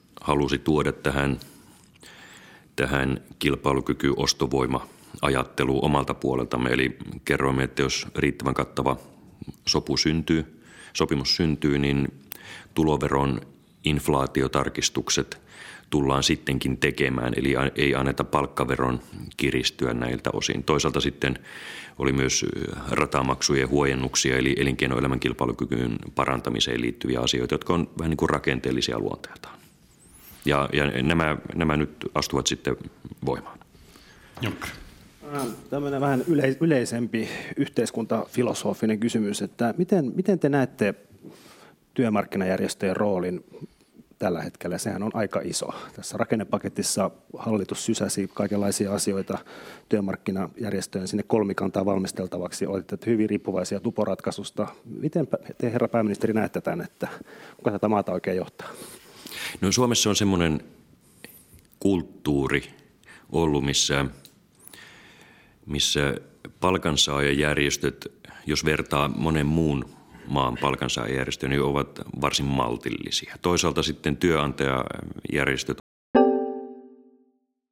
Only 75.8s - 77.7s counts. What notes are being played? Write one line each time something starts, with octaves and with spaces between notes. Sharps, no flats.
B3 C4 G4 A4 D5 G5